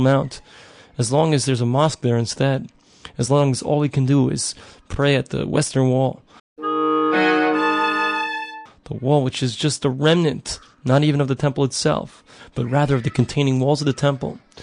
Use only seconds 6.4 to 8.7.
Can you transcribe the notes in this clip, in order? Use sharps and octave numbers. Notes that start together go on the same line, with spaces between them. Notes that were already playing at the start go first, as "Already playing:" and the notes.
D#3 G#4
F#3 D#5 F#5 G#5
G#3 A5